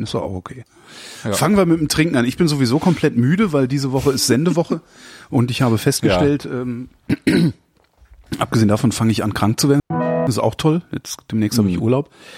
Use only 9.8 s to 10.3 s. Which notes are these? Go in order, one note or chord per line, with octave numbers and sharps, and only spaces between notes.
E3 B3 F#5
D#5
E5